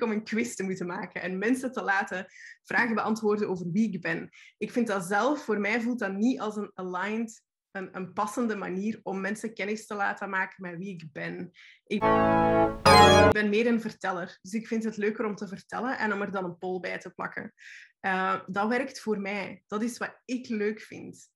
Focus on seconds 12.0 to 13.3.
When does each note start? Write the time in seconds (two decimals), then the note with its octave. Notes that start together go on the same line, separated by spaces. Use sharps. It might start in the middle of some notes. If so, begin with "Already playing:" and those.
Already playing: A2 E3 A3 C#4
12.85 F#2 D3 G#3 G#5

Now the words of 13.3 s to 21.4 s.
ben meer een verteller, dus ik vind het leuker om te vertellen en om er dan een poll bij te plakken. Uh, dat werkt voor mij. Dat is wat ik leuk vind.